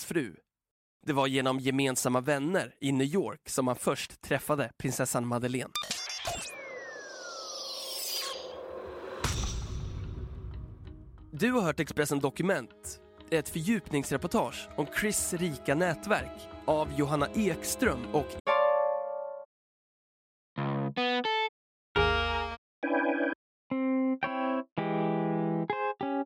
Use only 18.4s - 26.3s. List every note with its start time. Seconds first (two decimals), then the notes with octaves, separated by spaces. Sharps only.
18.47 C#5 D5 F5 A5 C6 D6
20.58 C#2
20.97 B3
21.25 A4
21.96 G#1 D#2 A#3 G#4 A#4
22.83 C#4 D4 E4 B4 G5 G#5
23.71 C4
24.23 C4 E4 C#5 G5
24.78 E3 G#3 G4
25.70 G#4 C5
26.01 C#4 G4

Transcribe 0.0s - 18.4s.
fru. Det var genom gemensamma vänner i New York som han först träffade prinsessan Madeleine. Du har hört Expressen Dokument, ett fördjupningsreportage om Chris rika nätverk av Johanna Ekström och